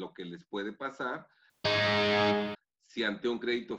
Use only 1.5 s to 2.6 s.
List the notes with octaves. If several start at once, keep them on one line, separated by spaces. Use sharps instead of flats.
G#3 D#4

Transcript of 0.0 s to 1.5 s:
lo que les puede pasar